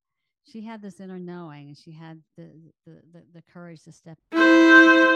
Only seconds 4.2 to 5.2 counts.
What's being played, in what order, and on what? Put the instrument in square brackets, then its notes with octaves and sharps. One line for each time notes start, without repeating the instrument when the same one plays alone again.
[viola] E4 C5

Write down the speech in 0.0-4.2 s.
she had this inner knowing and she had the the the, the courage to step